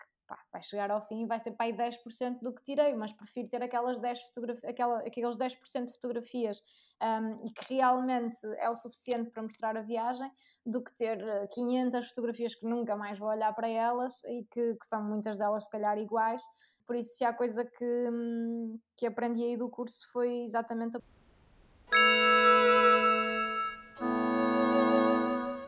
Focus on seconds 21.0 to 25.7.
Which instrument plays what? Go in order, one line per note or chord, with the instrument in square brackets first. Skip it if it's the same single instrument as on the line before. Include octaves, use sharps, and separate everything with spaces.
[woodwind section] A3 E6 [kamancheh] B4 [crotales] G#6 C#7 F7
[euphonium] A2 [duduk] B3 [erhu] C#5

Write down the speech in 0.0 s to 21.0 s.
pá, vai chegar ao fim e vai ser para aí 10% do que tirei, mas prefiro ter aquelas 10 fotografias, aquela, aqueles 10% de fotografias um, e que realmente é o suficiente para mostrar a viagem, do que ter 500 eh, fotografias que nunca mais vou olhar para elas e que, que são muitas delas se calhar iguais. Por isso, se há coisa que, hum, que aprendi aí do curso foi exatamente a